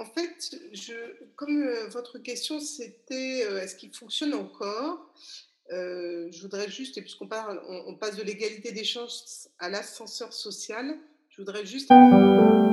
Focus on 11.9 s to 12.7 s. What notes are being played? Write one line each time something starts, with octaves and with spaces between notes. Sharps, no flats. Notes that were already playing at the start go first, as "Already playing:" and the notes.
Already playing: B3 G5
G3
A3